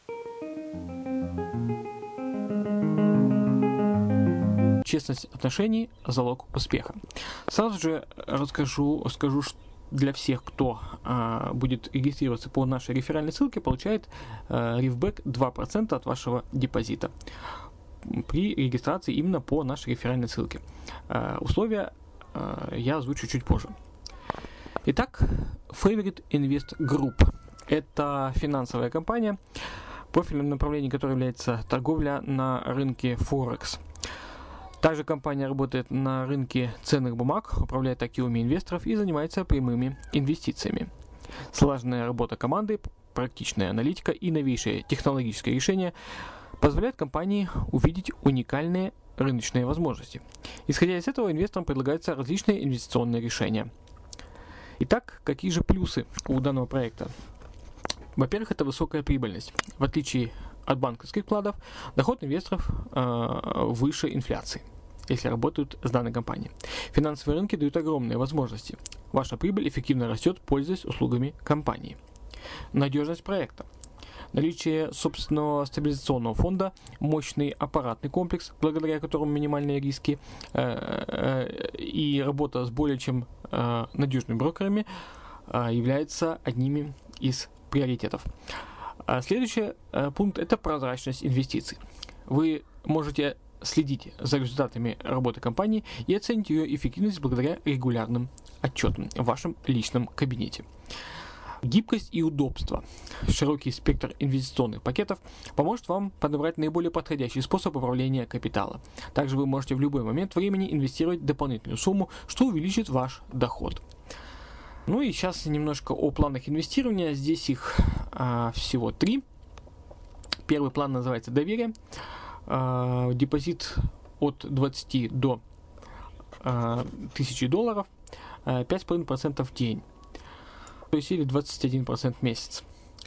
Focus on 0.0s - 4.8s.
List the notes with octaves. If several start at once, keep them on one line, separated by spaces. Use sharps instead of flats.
A#4
A#4
D#4
D#4
F2
C4
C4
F2
G#4
A#2
G#4
G#4
G#4
C4
G#3
G#3
G#3
D#3
G#3
C3
G#3
C3
G#4
G#3
G#2
C4
F3
G#2
C4